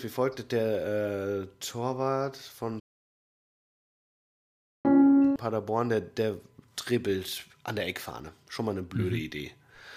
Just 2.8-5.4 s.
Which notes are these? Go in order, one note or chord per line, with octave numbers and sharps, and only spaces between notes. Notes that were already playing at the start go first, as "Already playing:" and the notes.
C#4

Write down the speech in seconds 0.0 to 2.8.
wie folgt: Der äh, Torwart von